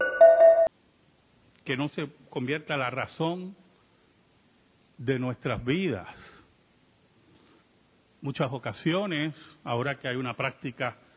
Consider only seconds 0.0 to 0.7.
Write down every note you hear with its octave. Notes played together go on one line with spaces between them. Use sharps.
C5
E5
E5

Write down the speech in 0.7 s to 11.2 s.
que no se convierta la razón de nuestras vidas. Muchas ocasiones, ahora que hay una práctica